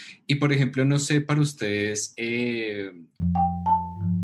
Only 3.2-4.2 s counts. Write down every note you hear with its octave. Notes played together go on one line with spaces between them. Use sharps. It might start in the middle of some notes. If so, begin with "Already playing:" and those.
Already playing: F2 F3
G5
A5
G2 F3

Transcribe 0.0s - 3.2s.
Y por ejemplo, no sé para ustedes, eh,